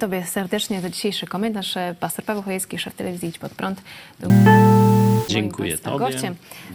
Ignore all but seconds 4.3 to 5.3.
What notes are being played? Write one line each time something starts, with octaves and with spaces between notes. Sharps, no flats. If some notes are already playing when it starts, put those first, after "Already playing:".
Already playing: A#2 G3
A4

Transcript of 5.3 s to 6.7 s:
Dziękuję moim Tobie. gościem. Był